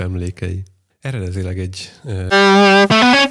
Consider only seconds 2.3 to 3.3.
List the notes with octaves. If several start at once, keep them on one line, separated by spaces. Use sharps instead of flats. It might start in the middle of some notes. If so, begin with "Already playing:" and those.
Already playing: G3
A3
B3
C#4